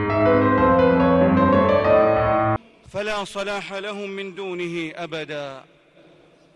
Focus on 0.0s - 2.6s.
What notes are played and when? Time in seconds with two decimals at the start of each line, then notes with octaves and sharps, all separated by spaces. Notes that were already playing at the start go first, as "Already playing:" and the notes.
Already playing: G#2
0.10 E5
0.25 C4 B4
0.42 C5
0.57 F2 C5
0.79 B4
0.90 F2
1.00 C#5
1.21 G2
1.37 C5
1.52 A3 C#5
1.69 D5
1.84 A2 D#5
2.16 A2